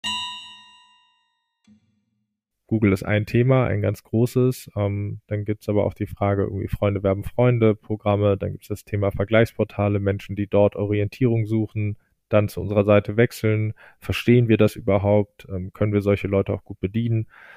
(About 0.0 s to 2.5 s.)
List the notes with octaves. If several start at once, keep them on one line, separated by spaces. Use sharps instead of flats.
A#5 B5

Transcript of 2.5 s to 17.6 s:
Google ist ein Thema, ein ganz großes. Ähm, dann gibt's aber auch die Frage, irgendwie Freunde werben Freunde, Programme, dann gibt's das Thema Vergleichsportale, Menschen, die dort Orientierung suchen, dann zu unserer Seite wechseln. Verstehen wir das überhaupt? Ähm, können wir solche Leute auch gut bedienen?